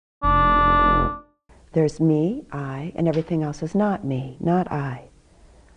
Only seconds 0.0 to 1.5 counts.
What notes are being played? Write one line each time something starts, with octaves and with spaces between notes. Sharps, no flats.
F1 D4